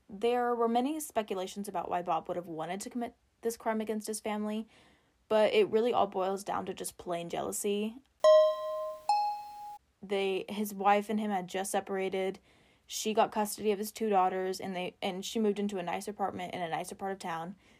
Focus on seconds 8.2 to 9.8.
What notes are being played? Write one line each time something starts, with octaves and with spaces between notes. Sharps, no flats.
D#5 C6
G#5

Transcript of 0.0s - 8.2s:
There were many speculations about why Bob would have wanted to commit this crime against his family, but it really all boils down to just plain jealousy.